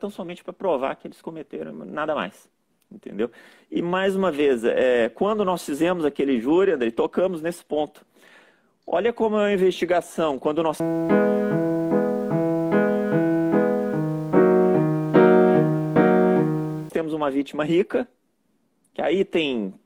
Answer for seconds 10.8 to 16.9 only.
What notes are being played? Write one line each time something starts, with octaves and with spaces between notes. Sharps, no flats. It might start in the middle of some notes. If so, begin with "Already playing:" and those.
Already playing: E3
G#3 B3
E3
G#3 B3
E3
G#3 B3
E3
G#3 B3
D#3
F#3 A#3 D#4 F#4
D#3
F#3 A#3 D#4 F#4
D#3
F#3 A#3 D#4 F#4
D#3